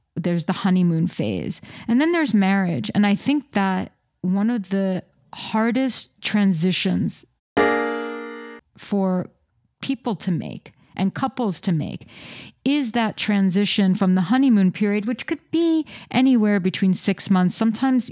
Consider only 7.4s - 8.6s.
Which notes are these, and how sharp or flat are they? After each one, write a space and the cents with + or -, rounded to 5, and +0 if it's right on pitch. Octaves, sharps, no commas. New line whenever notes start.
A#3 +0 D4 +0 G#4 +5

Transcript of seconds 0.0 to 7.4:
there's the honeymoon phase and then there's marriage. And i think that one of the hardest transitions